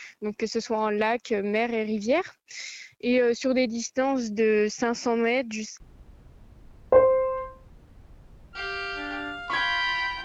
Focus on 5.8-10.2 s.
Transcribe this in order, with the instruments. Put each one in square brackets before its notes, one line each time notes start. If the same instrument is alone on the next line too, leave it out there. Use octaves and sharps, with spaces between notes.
[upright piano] C5
[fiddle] G4 [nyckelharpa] F5
[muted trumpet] D4
[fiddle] F4 G5 [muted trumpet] B5 [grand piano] C#6 G#6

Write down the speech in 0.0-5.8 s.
donc que ce soit en lac, mer et rivière, et euh, sur des distances de 500 mètres